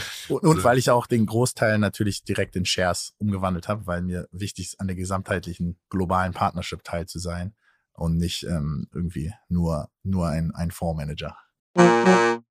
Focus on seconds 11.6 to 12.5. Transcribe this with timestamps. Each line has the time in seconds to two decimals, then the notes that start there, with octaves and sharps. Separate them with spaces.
11.77 A#2 F3
12.04 A#2 F#3